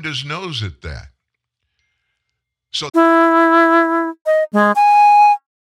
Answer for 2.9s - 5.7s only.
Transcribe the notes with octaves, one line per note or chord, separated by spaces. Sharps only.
E4
D#5
G#3
G#5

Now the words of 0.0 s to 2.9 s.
his nose at that. So